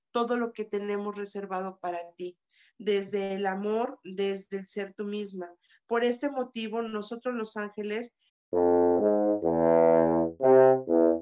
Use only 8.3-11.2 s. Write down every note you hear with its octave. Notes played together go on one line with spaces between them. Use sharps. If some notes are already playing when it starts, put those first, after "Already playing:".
F2
G#2
E2
C3
E2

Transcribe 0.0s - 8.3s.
todo lo que tenemos reservado para ti, desde el amor, desde el ser tú misma. Por este motivo, nosotros los ángeles